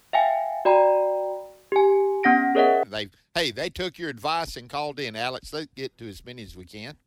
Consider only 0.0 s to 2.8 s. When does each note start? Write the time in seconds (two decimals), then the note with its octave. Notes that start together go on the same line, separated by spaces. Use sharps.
0.13 E5 F5 G5 G#5
0.65 F#4 D5 G5 A#5 B5
1.72 G4 G#5
2.23 B3 C#4 F#5 A#6 D7
2.55 G#4 A#4 C#5 D#5 E5 F#5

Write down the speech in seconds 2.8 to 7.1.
They hey, they took your advice and called in. Alex, let's get to as many as we can.